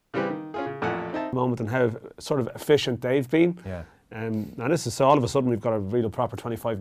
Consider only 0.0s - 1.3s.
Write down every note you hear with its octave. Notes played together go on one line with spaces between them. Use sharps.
C#3 E3 G3 C4 G4 B4
D#3
C#4 F4 G#4
C#3
A1 F2 A#2 A4 F#5 G#5
C4 D#4 E5 A5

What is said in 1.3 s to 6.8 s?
moment and how sort of efficient they've been. Yeah. Um, now this is so all of a sudden we've got a real proper 25